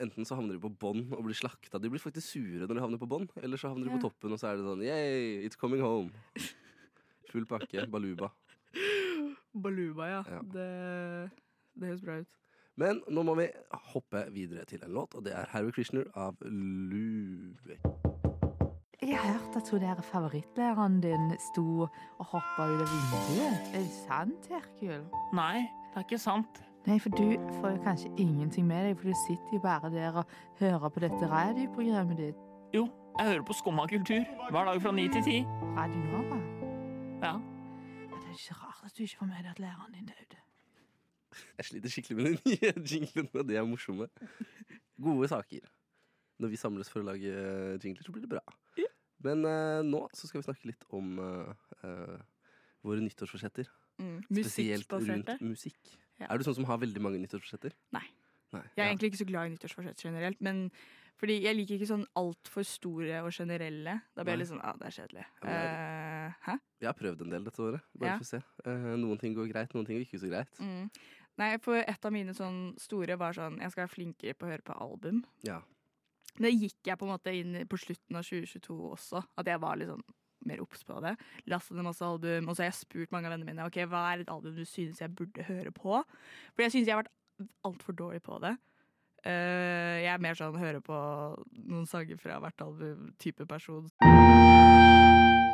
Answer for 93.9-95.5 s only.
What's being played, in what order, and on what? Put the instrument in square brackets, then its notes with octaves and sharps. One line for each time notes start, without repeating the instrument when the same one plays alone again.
[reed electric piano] E2 A#5 [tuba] A#2 [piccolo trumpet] G5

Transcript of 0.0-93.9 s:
Enten så havner de på bånn og blir slakta. De blir faktisk sure når de havner på bånn, eller så havner de på toppen, og så er det sånn yay, it's coming home. Full pakke. Baluba. Baluba, ja. Ja. Det, det høres bra ut. Men nå må vi hoppe videre til en låt, og det er Harry Krishner av Lue. Jeg har hørt at hun der favorittlæreren din sto og hoppa ut av vinduet. Er det sant, Herkul? Nei, det er ikke sant. Nei, for du får jo kanskje ingenting med deg, for du sitter jo bare der og hører på dette radioprogrammet ditt. Jo, jeg hører på Skumma kultur hver dag fra ni til ti. Radio Nova. Ja. Ja, det er ikke rart at du ikke får med deg at læreren din døde. Jeg sliter skikkelig med de nye jinglene, og de er morsomme. Gode saker. Når vi samles for å lage jingler, så blir det bra. Men uh, nå så skal vi snakke litt om uh, uh, våre nyttårsforsetter. Mm. Spesielt rundt musikk. Ja. Er du sånn som har veldig mange nyttårsforsetter? Nei. Nei. Jeg er Ja. egentlig ikke så glad i nyttårsforsett generelt, men fordi jeg liker ikke sånn altfor store og generelle. Da blir jeg litt sånn ah, det er kjedelig. Ja, Eh, hæ? Jeg har prøvd en del dette året. Bare Ja. for å se. Noen ting går greit, noen ting går ikke så greit. Mm. Nei, for et av mine sånn store var sånn Jeg skal være flinkere på å høre på album. Ja. Det gikk jeg på en måte inn på slutten av 2022 også. At jeg var litt sånn mer obs på det. Lastet ned masse album, og så har jeg spurt mange av vennene mine Ok, hva er et album du synes jeg burde høre på. For jeg synes jeg har vært altfor dårlig på det. Uh, jeg er mer sånn hører på noen sanger fra hvert album-type person.